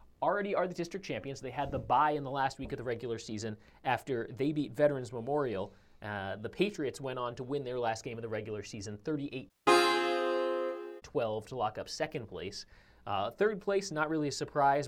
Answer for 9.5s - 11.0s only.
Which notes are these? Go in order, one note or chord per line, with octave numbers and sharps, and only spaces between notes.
C4 F4 G#4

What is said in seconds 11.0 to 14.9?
12, to lock up second place. Uh, third place, not really a surprise.